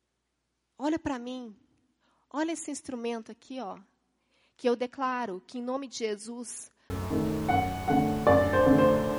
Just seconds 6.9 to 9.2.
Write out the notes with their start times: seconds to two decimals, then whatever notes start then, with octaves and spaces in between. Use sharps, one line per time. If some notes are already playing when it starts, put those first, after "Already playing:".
Already playing: F#2 A3
7.10 D#3 A3
7.49 F#2 F#5
7.88 D3 A3 F#5
8.27 F#2 D5
8.53 C5
8.66 D3 A3
8.78 C5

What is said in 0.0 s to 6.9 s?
Olha para mim. Olha esse instrumento aqui, ó. Que eu declaro que em nome de Jesus